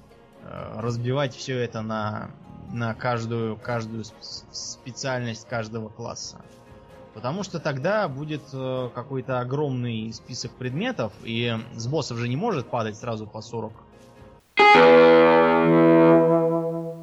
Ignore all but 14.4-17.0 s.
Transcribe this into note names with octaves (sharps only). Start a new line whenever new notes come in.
G#4
E2 B4
E3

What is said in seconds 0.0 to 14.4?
э, разбивать все это на, на каждую, каждую сп- специальность каждого класса? Потому что тогда будет какой-то огромный список предметов, и с боссов же не может падать сразу по 40, э,